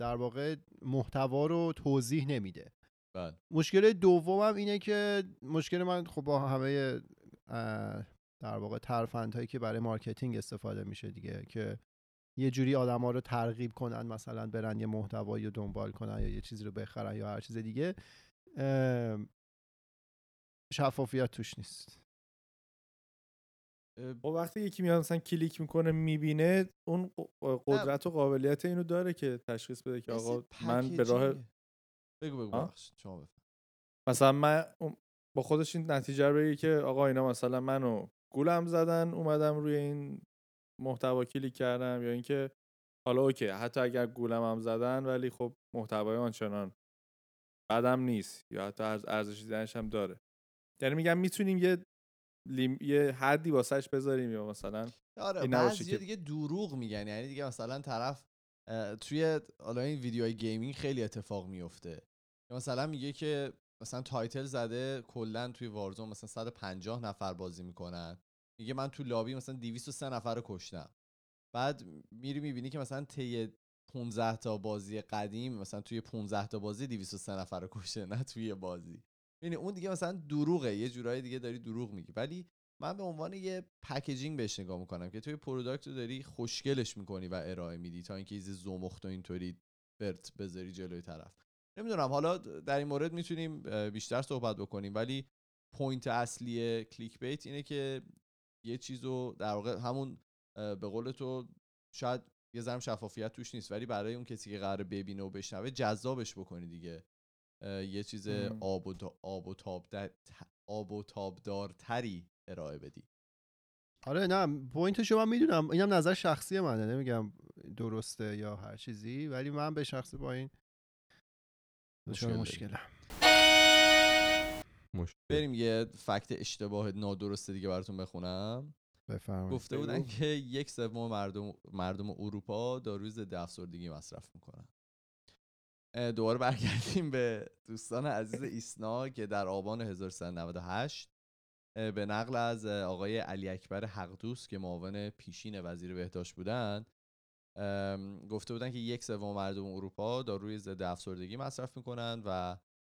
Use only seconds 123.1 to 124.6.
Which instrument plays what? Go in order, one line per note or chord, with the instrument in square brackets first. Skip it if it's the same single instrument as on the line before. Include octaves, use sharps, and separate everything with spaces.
[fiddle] D#4 F#5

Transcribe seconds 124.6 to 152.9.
مشکل. بریم یه فکت اشتباه نادرسته دیگه براتون بخونم. بفرمایید. گفته بودن که یک سوم مردم مردم اروپا داروی ضد افسردگی مصرف می‌کنن. دوباره برگردیم به دوستان عزیز ایسنا که در آبان 1398 اه، به نقل از آقای علی اکبر حقدوست که معاون پیشین وزیر بهداشت بودن گفته بودن که یک سوم مردم اروپا داروی ضد افسردگی مصرف می‌کنن و